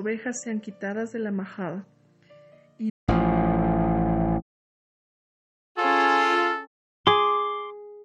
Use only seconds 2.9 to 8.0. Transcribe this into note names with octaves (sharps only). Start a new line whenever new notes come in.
A1 F3
C#4 F4 G#4 A4
G#4 C6 D6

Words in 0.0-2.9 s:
ovejas sean quitadas de la majada, y